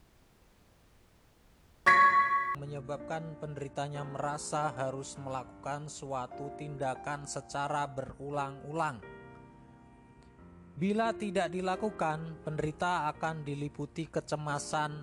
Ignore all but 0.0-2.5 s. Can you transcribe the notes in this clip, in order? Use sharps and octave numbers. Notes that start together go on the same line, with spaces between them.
C#6 G#6 B6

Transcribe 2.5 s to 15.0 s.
menyebabkan penderitanya merasa harus melakukan suatu tindakan secara berulang-ulang. Bila tidak dilakukan, penderita akan diliputi kecemasan